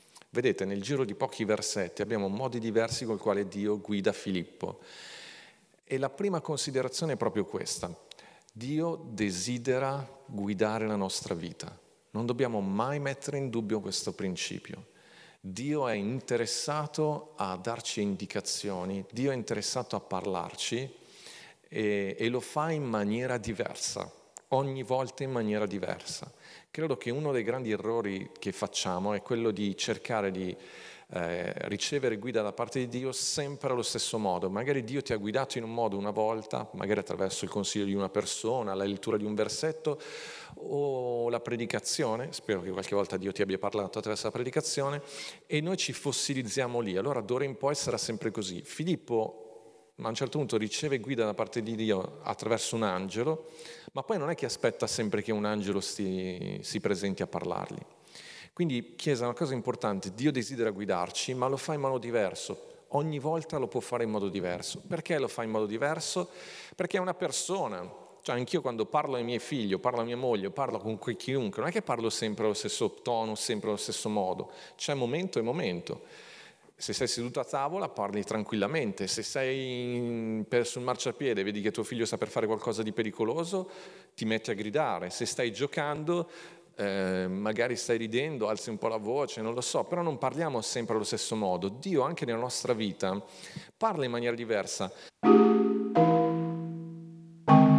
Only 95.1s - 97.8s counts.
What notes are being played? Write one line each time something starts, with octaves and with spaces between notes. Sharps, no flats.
A3 C#4 D#4 F4 G4 G#4
E3 D#4 E4 F5
D3 D#3 G#3 C4 G5 C#6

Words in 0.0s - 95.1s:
Vedete, nel giro di pochi versetti abbiamo modi diversi col quale Dio guida Filippo. E la prima considerazione è proprio questa. Dio desidera guidare la nostra vita. Non dobbiamo mai mettere in dubbio questo principio. Dio è interessato a darci indicazioni, Dio è interessato a parlarci e, e, lo fa in maniera diversa, ogni volta in maniera diversa. Credo che uno dei grandi errori che facciamo è quello di cercare di eh, ricevere guida da parte di Dio sempre allo stesso modo. Magari Dio ti ha guidato in un modo una volta, magari attraverso il consiglio di una persona, la lettura di un versetto o la predicazione, spero che qualche volta Dio ti abbia parlato attraverso la predicazione, e noi ci fossilizziamo lì. Allora d'ora in poi sarà sempre così. Filippo ma a un certo punto riceve guida da parte di Dio attraverso un angelo, ma poi non è che aspetta sempre che un angelo si, si presenti a parlargli. Quindi Chiesa è una cosa importante, Dio desidera guidarci, ma lo fa in modo diverso. Ogni volta lo può fare in modo diverso. Perché lo fa in modo diverso? Perché è una persona. Cioè, anch'io quando parlo ai miei figli, parlo a mia moglie, parlo con chiunque, non è che parlo sempre allo stesso tono, sempre allo stesso modo. C'è momento e momento. Se sei seduto a tavola parli tranquillamente, se sei sul marciapiede e vedi che tuo figlio sa per fare qualcosa di pericoloso, ti metti a gridare, se stai giocando eh, magari stai ridendo, alzi un po' la voce, non lo so, però non parliamo sempre allo stesso modo. Dio anche nella nostra vita parla in maniera diversa.